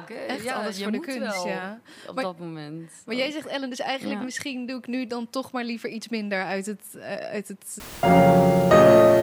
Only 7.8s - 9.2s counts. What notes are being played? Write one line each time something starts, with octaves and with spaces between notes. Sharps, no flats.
F2 C#3 F#3 A#3 C#4 F5
A#2 A3 C#4 D#5